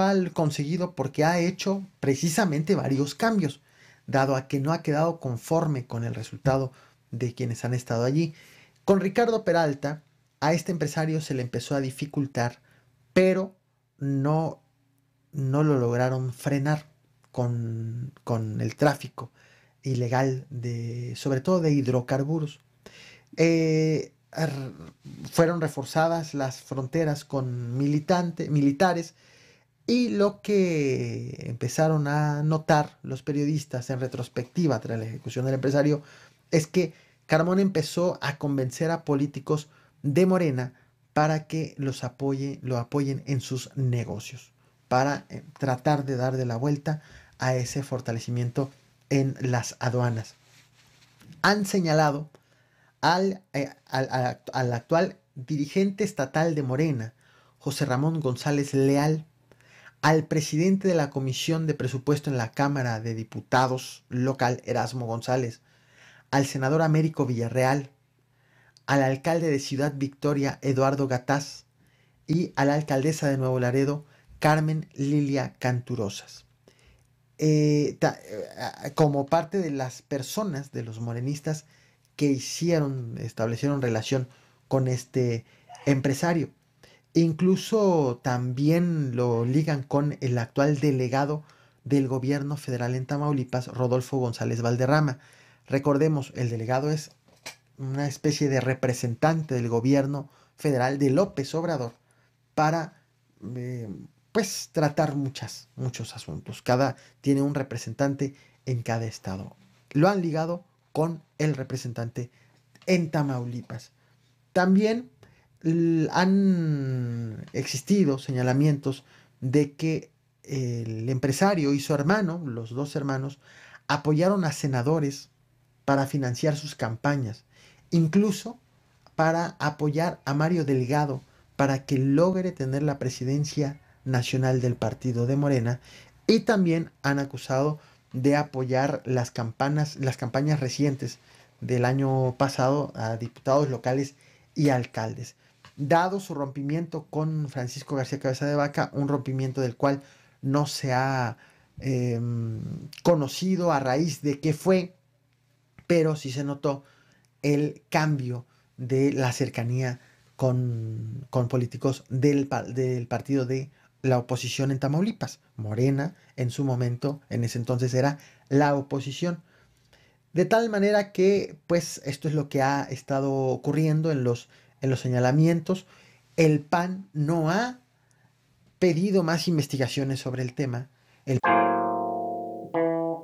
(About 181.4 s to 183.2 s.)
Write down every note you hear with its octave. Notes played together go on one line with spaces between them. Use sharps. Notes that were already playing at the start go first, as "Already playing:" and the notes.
A2 F#3 A#3 C5 G#5
E3